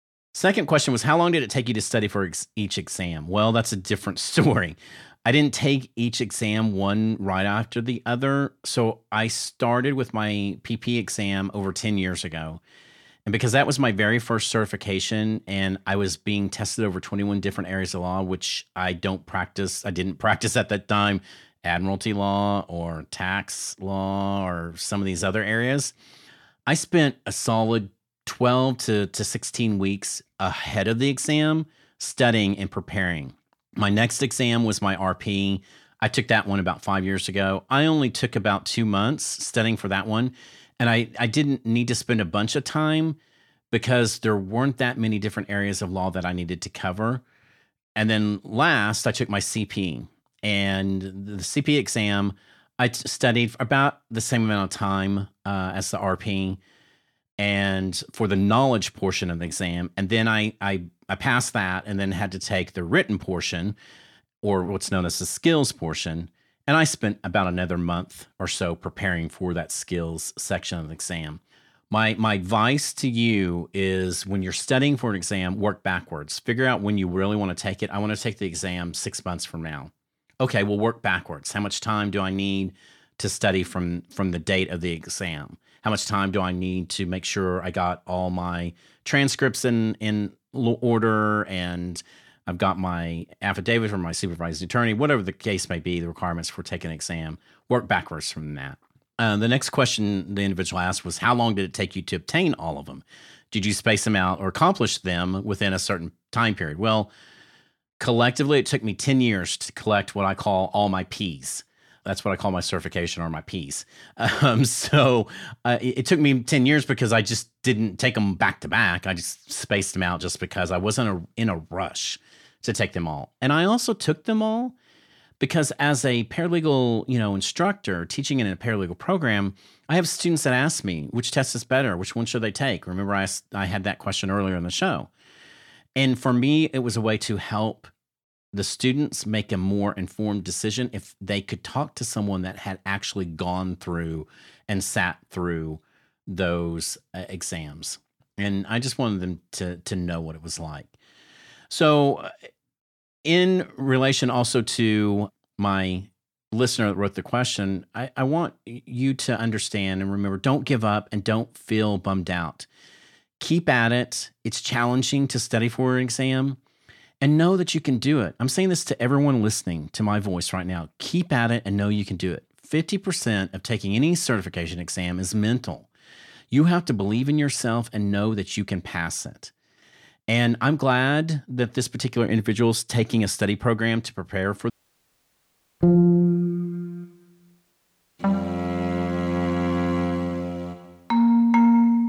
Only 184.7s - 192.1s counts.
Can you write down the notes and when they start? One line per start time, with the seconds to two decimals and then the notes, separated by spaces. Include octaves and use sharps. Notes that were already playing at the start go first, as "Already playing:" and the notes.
185.83 F3
188.24 F2 G3
191.10 A#3
191.54 A#3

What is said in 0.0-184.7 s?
Second question was how long did it take you to study for ex- each exam? Well, that's a different story. I didn't take each exam one right after the other. So I started with my PP exam over 10 years ago. And because that was my very first certification and I was being tested over 21 different areas of law, which I don't practice, I didn't practice at that time admiralty law or tax law or some of these other areas. I spent a solid 12 to, to 16 weeks ahead of the exam studying and preparing. My next exam was my RP. I took that one about five years ago. I only took about two months studying for that one. And I, I didn't need to spend a bunch of time because there weren't that many different areas of law that I needed to cover. And then last, I took my CP. And the CP exam, I studied about the same amount of time uh, as the RP and for the knowledge portion of the exam. And then I, I, I passed that and then had to take the written portion or what's known as the skills portion. And I spent about another month or so preparing for that skills section of the exam. My, my advice to you is when you're studying for an exam, work backwards. Figure out when you really want to take it. I want to take the exam six months from now. Okay, we'll work backwards. How much time do I need to study from from the date of the exam? How much time do I need to make sure I got all my transcripts in in order and I've got my affidavit from my supervising attorney, whatever the case may be, the requirements for taking an exam. Work backwards from that. Uh, the next question the individual asked was How long did it take you to obtain all of them? Did you space them out or accomplish them within a certain time period? Well, collectively, it took me 10 years to collect what I call all my P's. That's what I call my certification or my P's. Um, so uh, it, it, took me 10 years because I just didn't take them back to back. I just spaced them out just because I wasn't a, in a rush to take them all. And I also took them all because as a paralegal, you know, instructor teaching in a paralegal program, I have students that ask me which test is better, which one should they take. Remember, I I had that question earlier in the show, and for me, it was a way to help the students make a more informed decision if they could talk to someone that had actually gone through and sat through those uh, exams. And I just wanted them to to know what it was like. So, uh, in relation also to my listener that wrote the question, I, I want you to understand and remember: don't give up and don't feel bummed out. Keep at it. It's challenging to study for an exam and know that you can do it. I'm saying this to everyone listening to my voice right now. Keep at it and know you can do it. 50% of taking any certification exam is mental. You have to believe in yourself and know that you can pass it. And I'm glad that this particular individual is taking a study program to prepare for